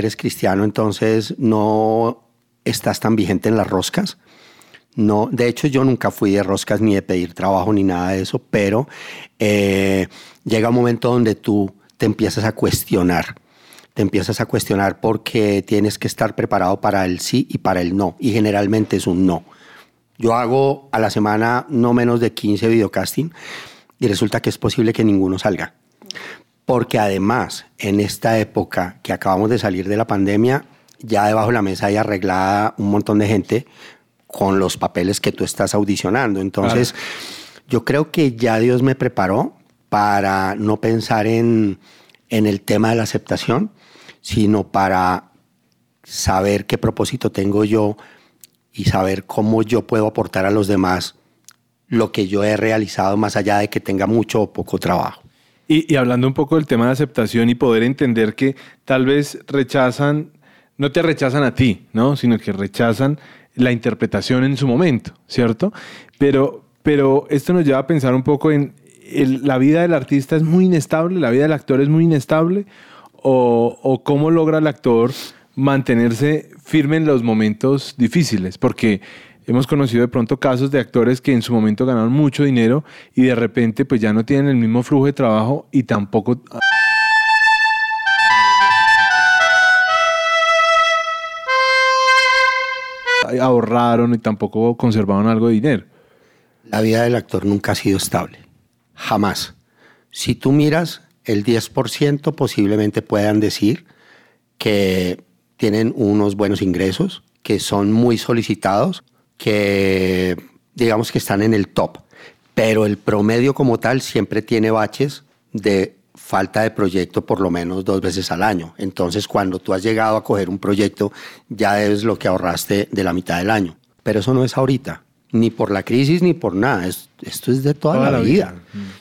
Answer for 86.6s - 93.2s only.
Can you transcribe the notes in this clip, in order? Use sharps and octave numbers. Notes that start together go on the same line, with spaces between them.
G5
A5
G5
A5
B5
G5
A5
A5
G5
F#5
E5
F#5
E5
C5
B4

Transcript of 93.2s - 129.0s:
ahorraron y tampoco conservaron algo de dinero. La vida del actor nunca ha sido estable. Jamás. Si tú miras, el 10% posiblemente puedan decir que tienen unos buenos ingresos, que son muy solicitados, que digamos que están en el top. Pero el promedio como tal siempre tiene baches de falta de proyecto por lo menos dos veces al año. Entonces, cuando tú has llegado a coger un proyecto, ya debes lo que ahorraste de la mitad del año. Pero eso no es ahorita, ni por la crisis ni por nada. Es- esto es de toda, Toda la, la vida. vida.